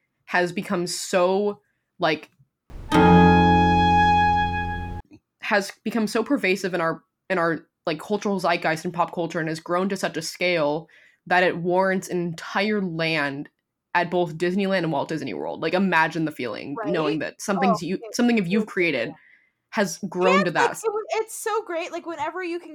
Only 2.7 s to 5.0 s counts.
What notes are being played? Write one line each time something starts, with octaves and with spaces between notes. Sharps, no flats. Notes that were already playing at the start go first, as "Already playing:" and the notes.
F2 D#4 G#5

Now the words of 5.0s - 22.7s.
has become so pervasive in our in our like cultural zeitgeist and pop culture and has grown to such a scale that it warrants an entire land at both Disneyland and Walt Disney World. Like imagine the feeling Right? knowing that something Oh, you something if you've created has grown to that. it it's so great. Like whenever you can